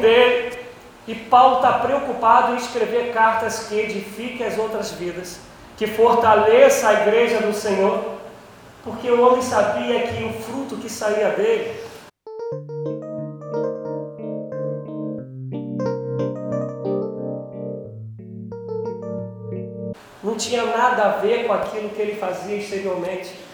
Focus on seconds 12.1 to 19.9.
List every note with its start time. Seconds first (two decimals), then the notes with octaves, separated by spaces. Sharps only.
12.27 A4
12.39 A#4
12.52 D3 C5
12.69 A#4
12.86 D#4 C5
12.90 A3
13.02 D#5
13.18 D3
13.41 D5
13.52 A3 D#4 A#4
13.64 C5
13.75 C5
13.85 D3 A#4
14.19 A3 D#4
14.52 D3 C5
14.85 A3 D#4
15.18 C3
15.52 G3 A#3 D4
15.80 C5
15.85 C3 A#4
16.19 G3 A#3 D4 C5
16.36 D#5
16.51 C3 D5
16.61 D#5
16.69 D5
16.85 G3 A#3 D4 G4
17.02 A4
17.18 C3
17.52 G3 A#3 D4
17.85 A2
18.19 F#3 A3
18.52 A2 A#4
18.69 A4
18.85 A3 A#4
18.89 F#3
19.02 D5
19.19 A2
19.52 F#3 A3